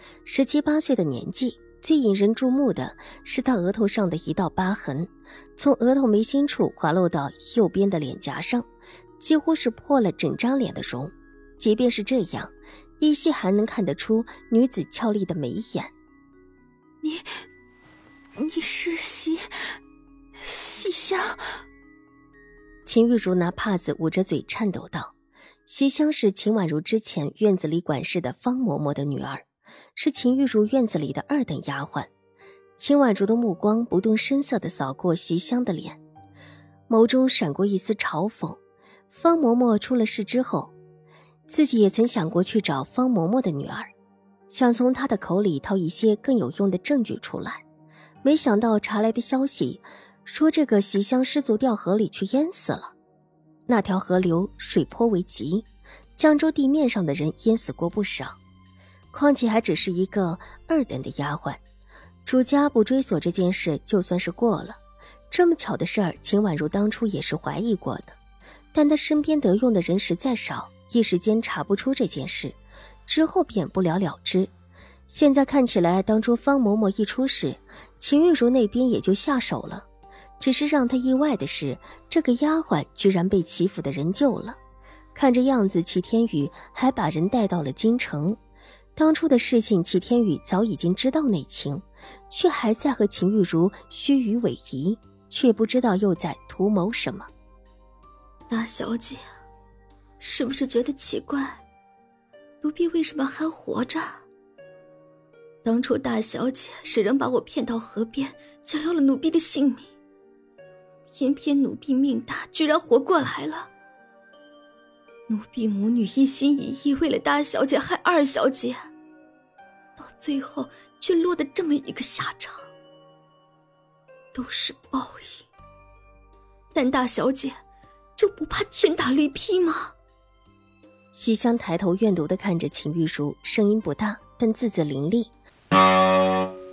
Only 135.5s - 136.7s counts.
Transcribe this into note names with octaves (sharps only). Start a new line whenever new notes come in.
F#2